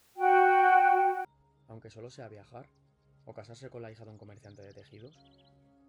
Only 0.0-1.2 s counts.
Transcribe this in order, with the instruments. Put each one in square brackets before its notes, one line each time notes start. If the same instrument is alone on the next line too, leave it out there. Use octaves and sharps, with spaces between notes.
[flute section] F#4 G5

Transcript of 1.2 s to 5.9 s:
aunque solo sea viajar, o casarse con la hija de un comerciante de tejidos,